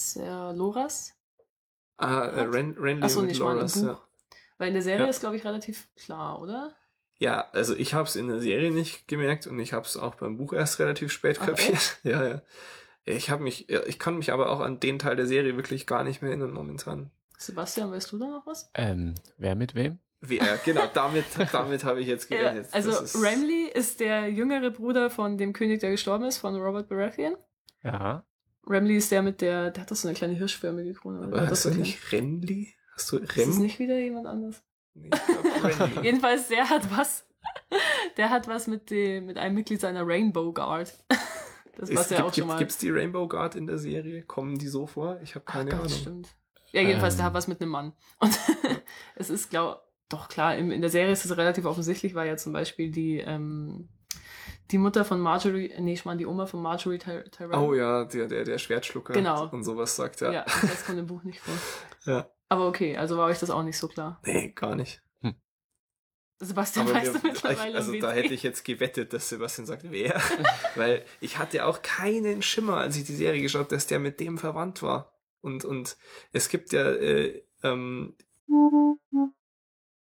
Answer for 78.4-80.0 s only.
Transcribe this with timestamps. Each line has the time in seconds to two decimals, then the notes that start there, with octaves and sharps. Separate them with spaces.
78.49 D4
78.71 D4
79.12 C#4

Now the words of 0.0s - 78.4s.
äh, Loras? Ah, äh, Ren, Renly Achso, mal im Loras, Buch. ja. Weil in der Serie Ja. ist, glaube ich, relativ klar, oder? Ja, also ich habe es in der Serie nicht gemerkt und ich habe es auch beim Buch erst relativ spät Ach, kapiert. Ja, ja. Ja, Ich habe mich, ja, ich kann mich aber auch an den Teil der Serie wirklich gar nicht mehr erinnern momentan. Sebastian, weißt du da noch was? Ähm, wer mit wem? Wie, äh, genau, damit, damit habe ich jetzt Ja, gerechnet. also Das ist- Ramley ist der jüngere Bruder von dem König, der gestorben ist, von Robert Baratheon. Ja. Ramley ist der mit der, der hat doch so eine kleine hirschförmige Krone. Aber hast doch du so nicht Renly? Hast du kleine- Ist es Rem? nicht wieder jemand anders? Nee, ich glaub. Jedenfalls, der hat was, der hat was mit dem, mit einem Mitglied seiner Rainbow Guard. Das war's ja auch schon mal. Gibt's die Rainbow Guard in der Serie? Kommen die so vor? Ich habe Ach keine Gott, Ahnung. stimmt. Ja, jedenfalls, der Ähm. hat was mit einem Mann. Und es ist, glaub, doch klar, im, in der Serie ist es relativ offensichtlich, weil ja zum Beispiel die, ähm, die Mutter von Marjorie, nee, ich meine die Oma von Marjorie Ty Tyrell. Oh ja, der, der, der Schwertschlucker Genau. und sowas sagt, ja. Ja, das kommt im Buch nicht vor. Ja. Aber okay, also war euch das auch nicht so klar. Nee, gar nicht. Sebastian, Aber weißt wir, du mittlerweile, ich, also da hätte ich jetzt gewettet, dass Sebastian sagt, wer? Weil ich hatte auch keinen Schimmer, als ich die Serie geschaut, dass der mit dem verwandt war. Und, und es gibt ja äh, ähm,